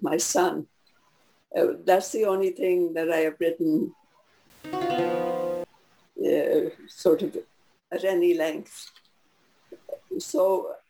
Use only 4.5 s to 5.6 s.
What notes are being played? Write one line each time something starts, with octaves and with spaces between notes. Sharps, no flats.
D#4
F#4
F4
B3
F3